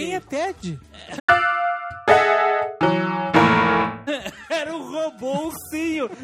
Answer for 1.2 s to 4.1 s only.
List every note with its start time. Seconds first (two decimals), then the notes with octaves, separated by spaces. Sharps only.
1.28 F5 D6 E6 F#6 A6
2.08 G#4 A4 D#5 E5 F#5
2.81 E3 F#3
3.34 F1 A2 E3 A#3 A#4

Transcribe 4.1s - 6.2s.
Era um robô ursinho.